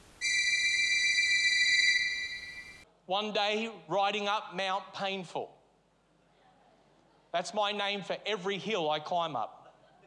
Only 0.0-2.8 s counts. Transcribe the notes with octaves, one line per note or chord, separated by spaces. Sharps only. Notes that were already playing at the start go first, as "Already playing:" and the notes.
B6 C7 D7